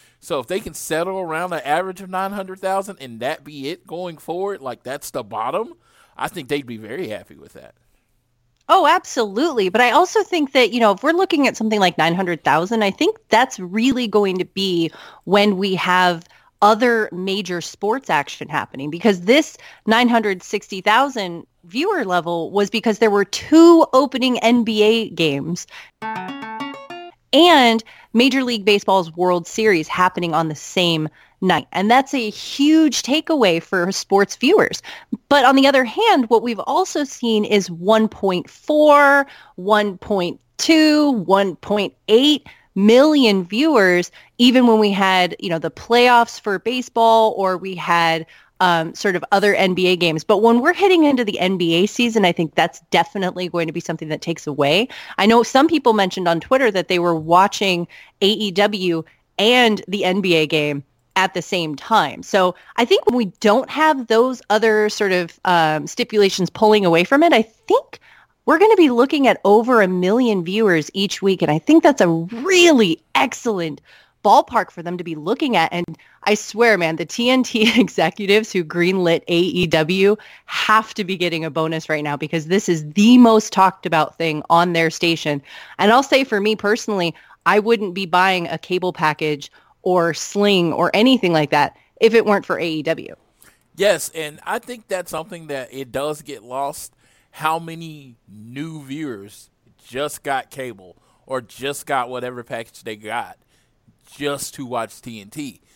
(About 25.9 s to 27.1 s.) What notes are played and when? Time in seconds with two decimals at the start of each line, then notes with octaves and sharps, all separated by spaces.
26.02 A3
26.16 F#3
26.28 C#4
26.42 A3
26.60 C#4
26.74 C#5
26.90 F4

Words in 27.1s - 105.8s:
and Major League Baseball's World Series happening on the same night. And that's a huge takeaway for sports viewers. But on the other hand, what we've also seen is 1.4, 1.2, 1.8 million viewers, even when we had, you know, the playoffs for baseball or we had um, sort of other NBA games. But when we're heading into the NBA season, I think that's definitely going to be something that takes away. I know some people mentioned on Twitter that they were watching AEW and the NBA game at the same time. So I think when we don't have those other sort of um, stipulations pulling away from it, I think we're going to be looking at over a million viewers each week. And I think that's a really excellent ballpark for them to be looking at. And I swear, man, the TNT executives who greenlit AEW have to be getting a bonus right now because this is the most talked about thing on their station. And I'll say for me personally, I wouldn't be buying a cable package or Sling or anything like that if it weren't for AEW. Yes, and I think that's something that it does get lost. How many new viewers just got cable or just got whatever package they got just to watch TNT?